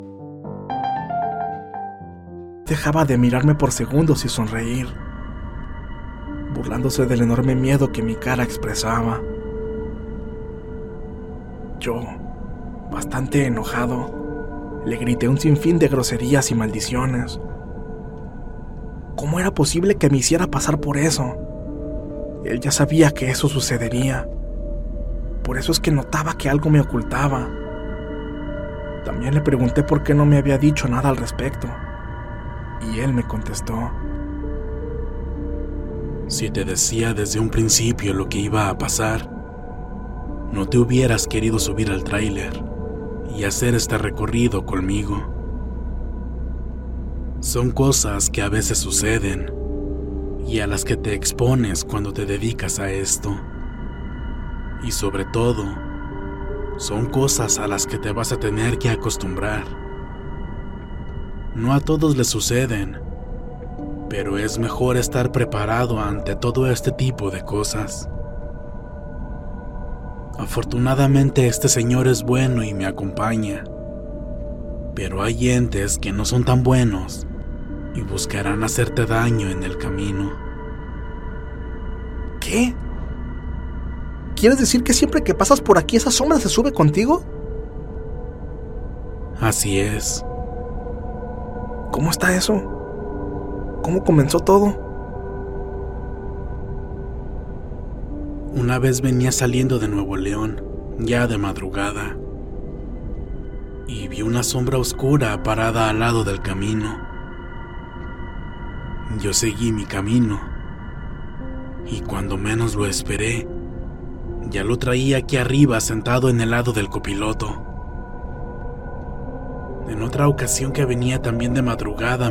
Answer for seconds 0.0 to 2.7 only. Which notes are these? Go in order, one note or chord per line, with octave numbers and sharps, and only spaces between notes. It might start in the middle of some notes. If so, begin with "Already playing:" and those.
Already playing: G2
D3
G1
C3 G5
G5
E1 A5
F5
A3 G5
F5
G5
G2
G3 G5
F2
F3